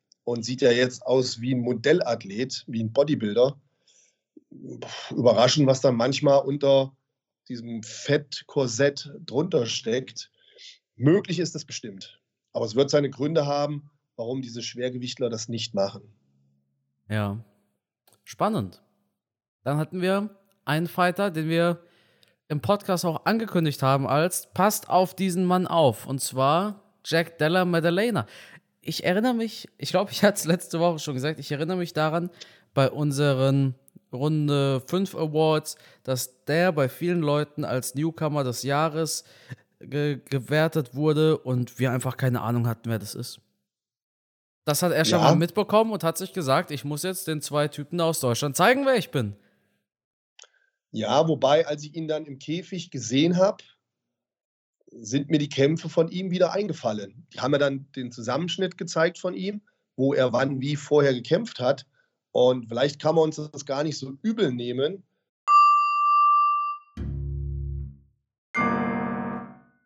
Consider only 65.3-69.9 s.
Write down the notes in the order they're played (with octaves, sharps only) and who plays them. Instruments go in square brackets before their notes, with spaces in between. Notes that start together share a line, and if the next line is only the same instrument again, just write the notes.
[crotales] D6
[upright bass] C#2 G#2
[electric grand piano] G1 C2 A#3 D6 F#6 C7